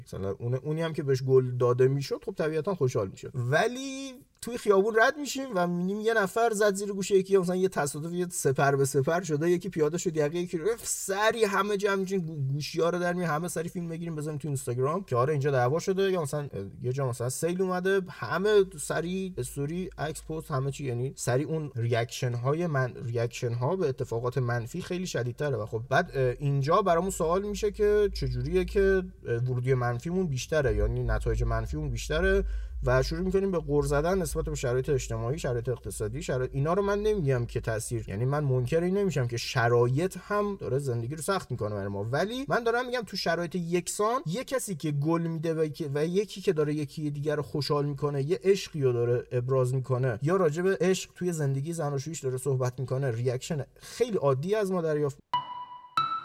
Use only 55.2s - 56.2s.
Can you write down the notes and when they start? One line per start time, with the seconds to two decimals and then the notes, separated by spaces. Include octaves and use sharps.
55.34 B5
55.97 E6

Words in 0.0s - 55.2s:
مثلا اون اونی هم که بهش گل داده می‌شد خب طبیعتا خوشحال می‌شد. ولی توی خیابون رد میشیم و می‌بینیم یه نفر زد زیر گوش یکی مثلا یه تصادف یه سپر به سپر شده یکی پیاده شد یقه یکی رو سری همه جمع میشین گوشی ها رو در می همه سری فیلم بگیریم بزنیم تو اینستاگرام. که آره اینجا دعوا شده. یا مثلا یه جا مثلا سیل اومده. همه سری استوری عکس پست همه چی. یعنی سری اون reaction های من reaction ها به اتفاقات منفی خیلی شدیدتره. و خب بعد اینجا برامون سوال میشه که چجوریه که ورودی منفیمون بیشتره؟ یعنی نتایج منفیمون بیشتره؟ و شروع می‌کنیم به غر زدن نسبت به شرایط اجتماعی شرایط اقتصادی شرایط اینا رو من نمیگم که تاثیر یعنی من منکر این نمیشم که شرایط هم داره زندگی رو سخت می‌کنه برای ما. ولی من دارم میگم تو شرایط یکسان یه کسی که گل میده و, و یکی که داره یکی دیگر رو خوشحال می‌کنه یه عشقی رو داره ابراز می‌کنه یا راجع به عشق توی زندگی زن و داره صحبت می‌کنه reaction خیلی عادی از ما دریافت